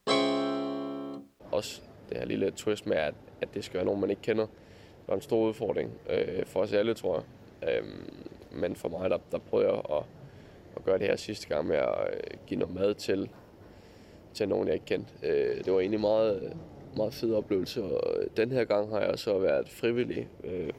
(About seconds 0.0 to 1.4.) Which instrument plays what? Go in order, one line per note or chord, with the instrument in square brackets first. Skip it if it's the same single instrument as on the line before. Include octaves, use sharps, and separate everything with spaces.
[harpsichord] C#2 C5 E5 G5 C#6